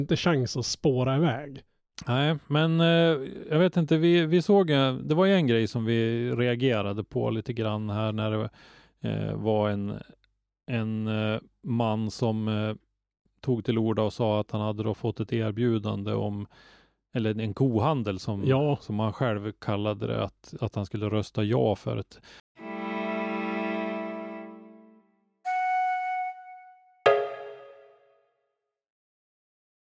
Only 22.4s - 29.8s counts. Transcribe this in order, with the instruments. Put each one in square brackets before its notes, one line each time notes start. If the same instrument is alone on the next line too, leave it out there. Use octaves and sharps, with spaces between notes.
[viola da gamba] G3 A3 E4
[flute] F#5
[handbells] G#4 A#4 C#5 E5 F5